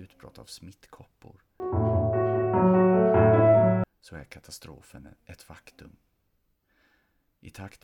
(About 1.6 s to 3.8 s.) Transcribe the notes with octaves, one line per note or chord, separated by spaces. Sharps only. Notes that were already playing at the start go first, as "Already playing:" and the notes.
Already playing: F#4
A2
A2
F#4
F#4
F#3
F#4
A3
A2
E4
F#3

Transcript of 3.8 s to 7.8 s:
så är katastrofen ett faktum. I takt